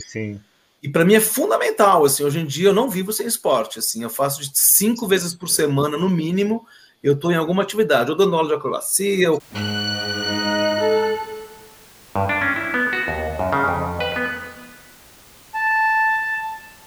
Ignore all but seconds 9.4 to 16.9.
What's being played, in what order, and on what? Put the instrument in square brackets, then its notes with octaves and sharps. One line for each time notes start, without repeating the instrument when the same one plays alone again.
[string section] G#2 F#6
[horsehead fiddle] D#4
A4
[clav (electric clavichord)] G2
D4
C#4
E4
B3
F#4
D#2
F#2
C#3
F2
B4
B3
[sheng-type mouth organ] A5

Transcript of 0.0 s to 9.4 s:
sim. E para mim é fundamental, assim, hoje em dia eu não vivo sem esporte, assim, eu faço de cinco vezes por semana, no mínimo, eu estou em alguma atividade, ou dando aula de acrobacia, ou